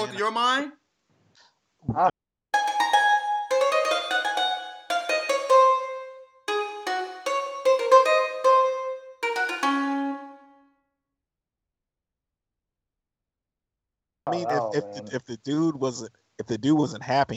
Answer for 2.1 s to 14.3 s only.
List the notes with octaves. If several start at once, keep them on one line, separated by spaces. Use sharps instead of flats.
G#5
G#5
A#5
G#5
C5
C#5
D#5
D#5
F5
F#5
G#5
F#5
F5
D#5
C#5
C5
G#4
F#4
C#5
C5
A#4
C5
D#5
C5
A#4
F#4
F4
C#4